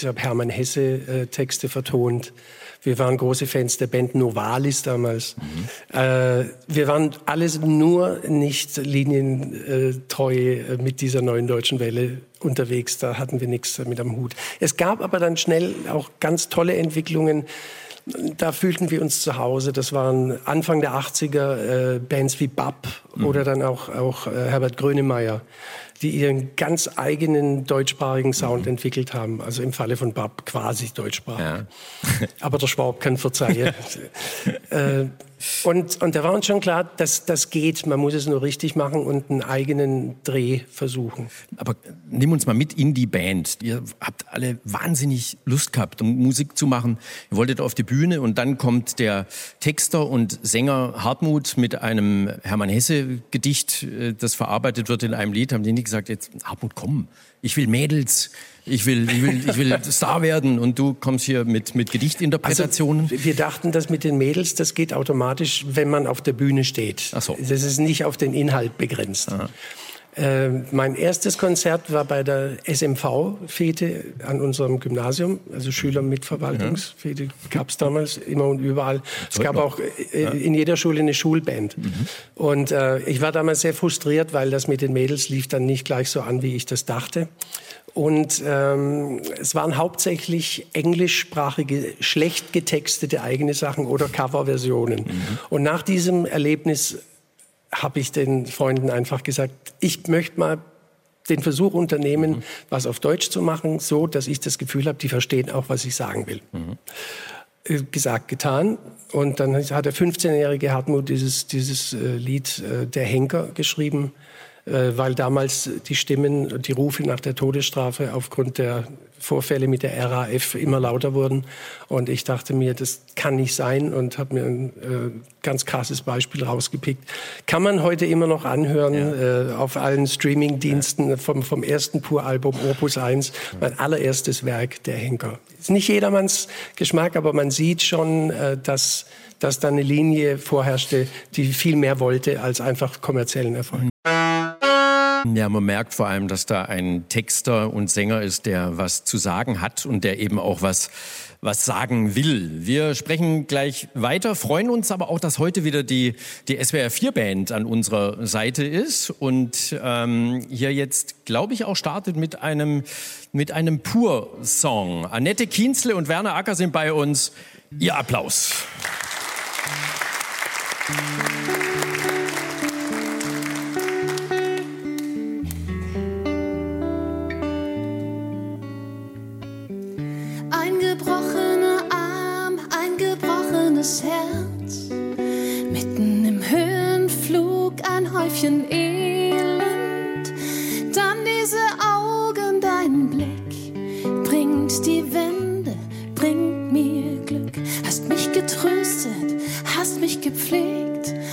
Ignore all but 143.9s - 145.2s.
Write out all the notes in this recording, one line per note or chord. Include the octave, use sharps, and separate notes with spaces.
E3
C#4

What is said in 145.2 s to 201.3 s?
Ja, man merkt vor allem, dass da ein Texter und Sänger ist, der was zu sagen hat und der eben auch was was sagen will. Wir sprechen gleich weiter, freuen uns aber auch, dass heute wieder die, die SWR 4 Band an unserer Seite ist und ähm, hier jetzt, glaube ich, auch startet mit einem, mit einem Pur-Song. Annette Kienzle und Werner Acker sind bei uns. Ihr Applaus. Ein Häufchen Elend, dann diese Augen, dein Blick bringt die Wende, bringt mir Glück, hast mich getröstet hast mich gepflegt,